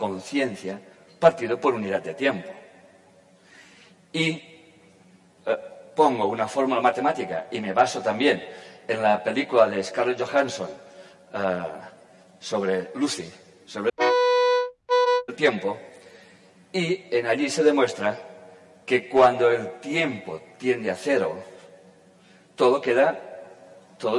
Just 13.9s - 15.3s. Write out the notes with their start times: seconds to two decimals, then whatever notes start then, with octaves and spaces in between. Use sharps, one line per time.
14.00 D#4 F#4 B4
14.91 B4
15.06 B4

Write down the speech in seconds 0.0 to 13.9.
conciencia partido por unidad de tiempo. Y eh, pongo una fórmula matemática y me baso también en la película de Scarlett Johansson eh, sobre Lucy, sobre